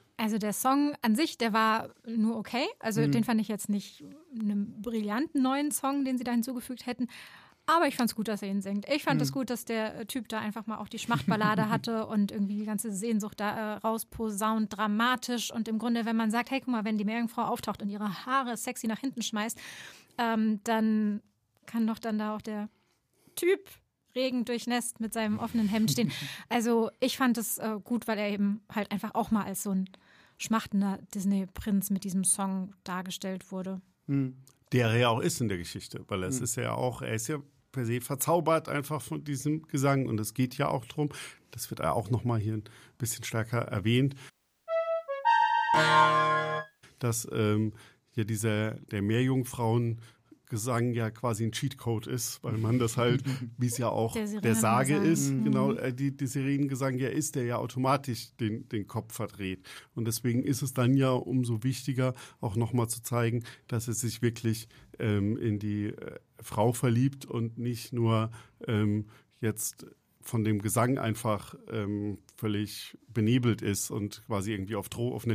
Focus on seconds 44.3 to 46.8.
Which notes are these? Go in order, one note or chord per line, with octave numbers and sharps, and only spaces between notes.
E5
C#5
A5 A#5 G6
A#2 D#3
G#6